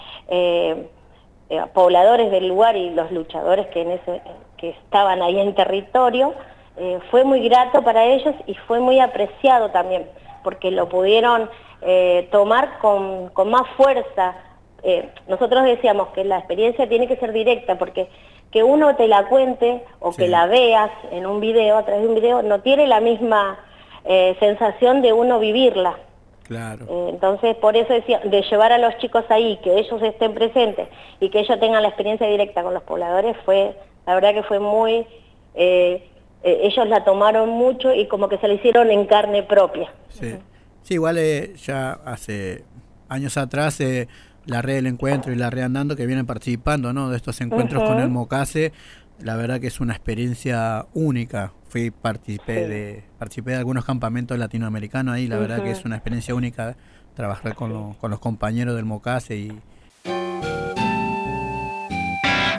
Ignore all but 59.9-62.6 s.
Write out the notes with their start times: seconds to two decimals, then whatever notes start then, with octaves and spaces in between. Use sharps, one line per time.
60.05 F#2 F#3 F4 G5
60.42 D1 E3 A#4
60.76 A1 B2 G3 A3 A5
61.25 B1 C#3
61.90 F2 G#2 G5
62.24 G#1 F#2 B2 G3 C#4 E4 F5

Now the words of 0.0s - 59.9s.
eh, eh, pobladores del lugar y los luchadores que, en ese, que estaban ahí en territorio, eh, fue muy grato para ellos y fue muy apreciado también, porque lo pudieron eh, tomar con, con, más fuerza. Nosotros decíamos que la experiencia tiene que ser directa, porque que uno te la cuente o sí. que la veas en un video, a través de un video, no tiene la misma sensación de uno vivirla. Claro. Eh, entonces, por eso decía, de llevar a los chicos ahí, que ellos estén presentes y que ellos tengan la experiencia directa con los pobladores, fue, la verdad que fue muy, eh, eh, ellos la tomaron mucho y como que se la hicieron en carne propia. Sí, sí igual eh, ya hace años atrás eh, la red del encuentro y la red andando que vienen participando ¿no? de estos encuentros con el Mocase, la verdad que es una experiencia única. Fui, participé, Sí. de, participé de algunos campamentos latinoamericanos ahí, la verdad que es una experiencia única trabajar con, lo- con los compañeros del Mocase y,